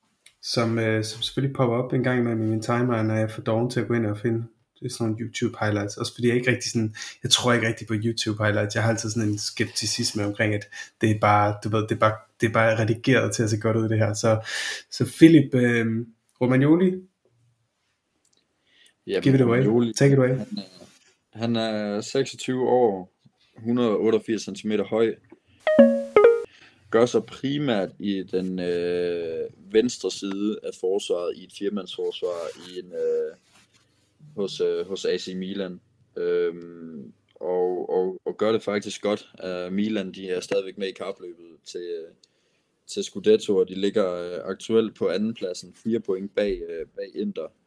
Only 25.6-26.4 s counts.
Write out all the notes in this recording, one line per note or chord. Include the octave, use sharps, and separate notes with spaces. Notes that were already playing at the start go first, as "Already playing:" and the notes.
D#5
A#3 C#5
G#4
A#4